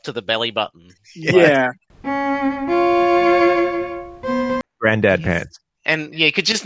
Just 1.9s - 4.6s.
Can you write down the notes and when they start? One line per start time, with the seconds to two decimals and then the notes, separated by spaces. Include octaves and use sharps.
2.05 C#4
2.69 F4 C#5
4.25 B3 C5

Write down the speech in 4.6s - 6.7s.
Granddad Yes. pants. And yeah, you could just